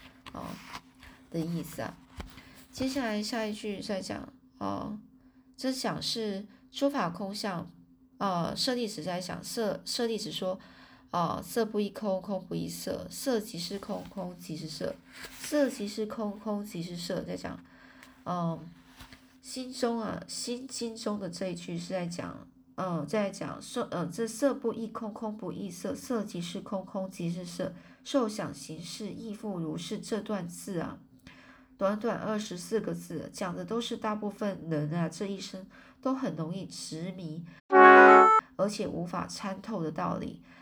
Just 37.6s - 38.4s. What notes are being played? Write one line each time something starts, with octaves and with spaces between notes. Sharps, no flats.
G#3 C#4 F#4
C#5
B4
A4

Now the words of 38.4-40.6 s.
而且无法参透的道理。